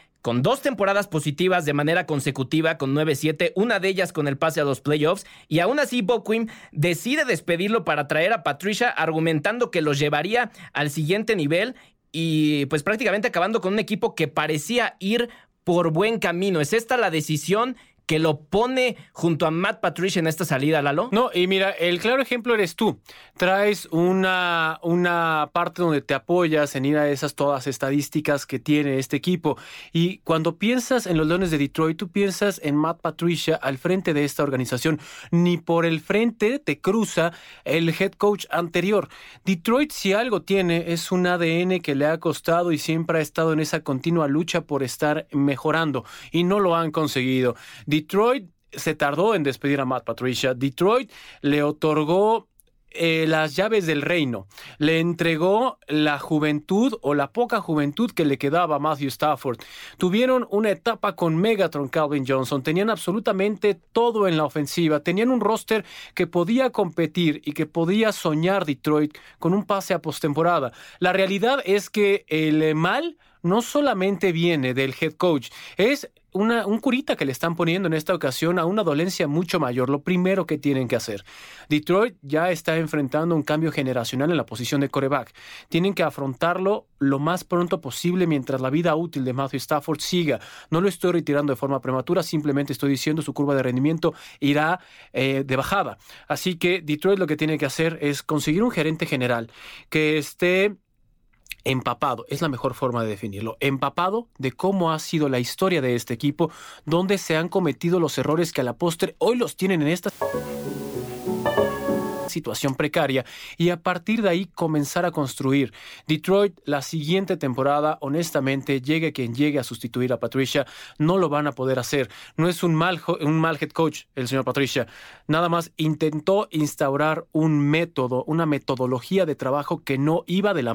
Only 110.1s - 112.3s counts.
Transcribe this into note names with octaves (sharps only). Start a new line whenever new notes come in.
C#5
D2 B4
C#3 G3 D4
B2
F#3 A3
D5
C#2 C#5
C#3 F#3 A3 D4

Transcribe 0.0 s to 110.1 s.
Con dos temporadas positivas de manera consecutiva, con 9-7, una de ellas con el pase a los playoffs, y aún así Bob Quinn decide despedirlo para traer a Patricia, argumentando que los llevaría al siguiente nivel y pues prácticamente acabando con un equipo que parecía ir por buen camino. ¿Es esta la decisión que lo pone junto a Matt Patricia en esta salida, Lalo? No, y mira, el claro ejemplo eres tú. Traes una, una parte donde te apoyas en ir a esas todas estadísticas que tiene este equipo. Y cuando piensas en los Leones de Detroit, tú piensas en Matt Patricia al frente de esta organización. Ni por el frente te cruza el head coach anterior. Detroit, si algo tiene, es un ADN que le ha costado y siempre ha estado en esa continua lucha por estar mejorando. Y no lo han conseguido. Detroit se tardó en despedir a Matt Patricia. Detroit le otorgó eh, las llaves del reino. Le entregó la juventud o la poca juventud que le quedaba a Matthew Stafford. Tuvieron una etapa con Megatron Calvin Johnson. Tenían absolutamente todo en la ofensiva. Tenían un roster que podía competir y que podía soñar Detroit con un pase a postemporada. La realidad es que el mal no solamente viene del head coach, es una, un curita que le están poniendo en esta ocasión a una dolencia mucho mayor, lo primero que tienen que hacer. Detroit ya está enfrentando un cambio generacional en la posición de coreback. Tienen que afrontarlo lo más pronto posible mientras la vida útil de Matthew Stafford siga. No lo estoy retirando de forma prematura, simplemente estoy diciendo su curva de rendimiento irá eh, de bajada. Así que Detroit lo que tiene que hacer es conseguir un gerente general que esté empapado, es la mejor forma de definirlo, empapado de cómo ha sido la historia de este equipo, donde se han cometido los errores que a la postre hoy los tienen en esta